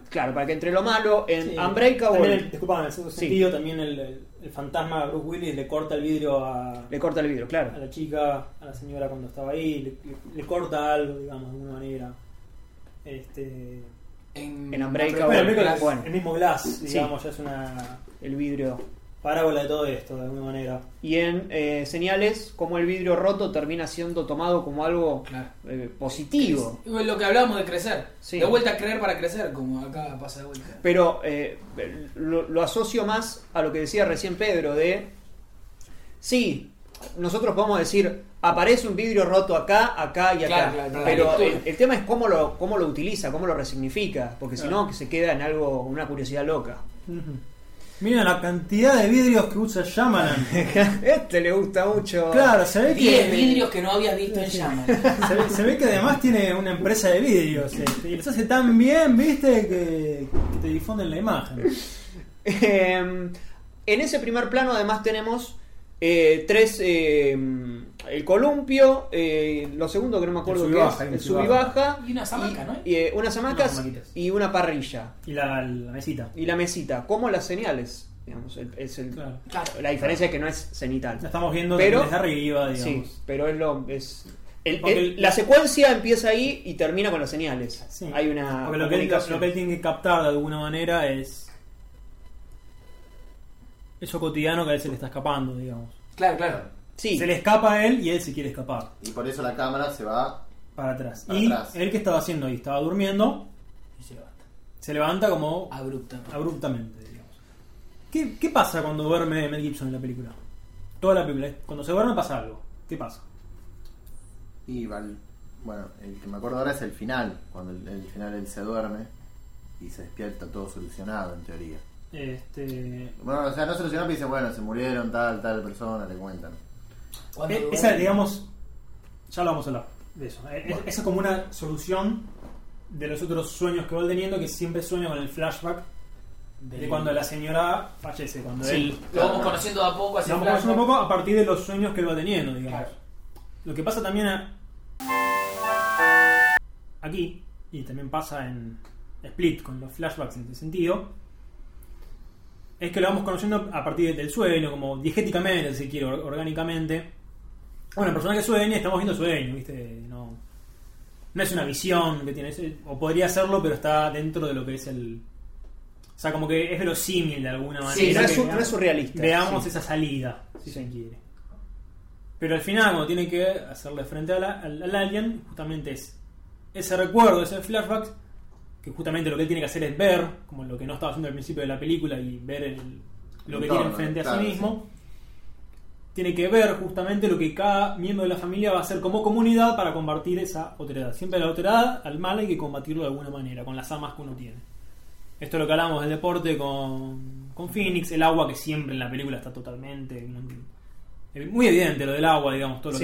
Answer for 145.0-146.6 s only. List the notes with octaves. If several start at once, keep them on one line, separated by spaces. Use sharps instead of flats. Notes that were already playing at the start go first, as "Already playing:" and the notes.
Already playing: C4
G2 A5 C6
A3
A5
E5 G5
E3 F#5 A5